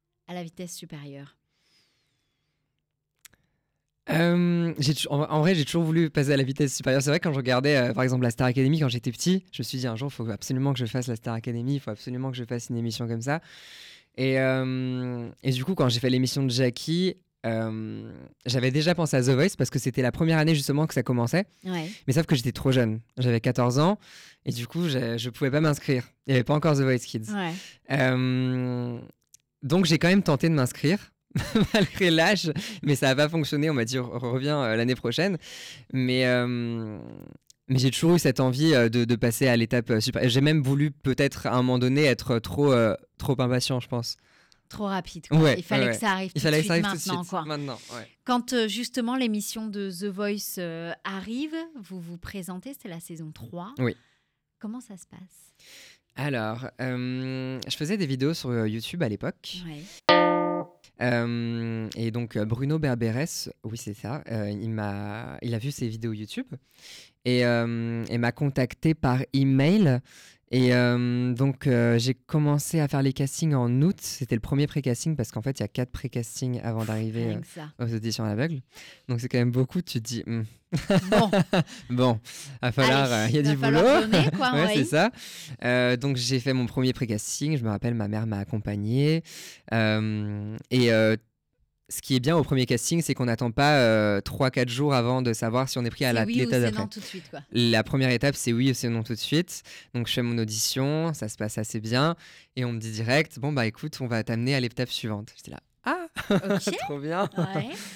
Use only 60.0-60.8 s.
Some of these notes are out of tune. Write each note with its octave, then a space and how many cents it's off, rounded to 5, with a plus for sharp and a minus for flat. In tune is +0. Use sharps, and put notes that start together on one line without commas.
F3 +0 D4 +45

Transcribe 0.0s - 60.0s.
à la vitesse supérieure? Euh, en, en vrai, j'ai toujours voulu passer à la vitesse supérieure. C'est vrai, quand je regardais, euh, par exemple, la Star Academy quand j'étais petit, je me suis dit un jour, il faut absolument que je fasse la Star Academy, il faut absolument que je fasse une émission comme ça. Et, euh, et du coup, quand j'ai fait l'émission de Jackie, j'avais déjà pensé à The Voice parce que c'était la première année justement que ça commençait. Ouais. Mais sauf que j'étais trop jeune. J'avais 14 ans et du coup, je, je pouvais pas m'inscrire. Il n'y avait pas encore The Voice Kids. Ouais. Donc j'ai quand même tenté de m'inscrire. malgré l'âge, mais ça n'a pas fonctionné. On m'a dit re- reviens euh, l'année prochaine. Mais, euh, mais j'ai toujours eu cette envie euh, de, de passer à l'étape euh, super. J'ai même voulu peut-être à un moment donné être trop, trop impatient, je pense. Trop rapide. quoi. Ouais, il fallait ouais, que ça arrive Il tout de fallait que suite ça arrive tout de maintenant. suite. Quoi. Maintenant, ouais. Quand justement l'émission de The Voice arrive, vous vous présentez, c'est la saison 3. Oui. Comment ça se passe? Alors, euh, je faisais des vidéos sur euh, YouTube à l'époque. Ouais.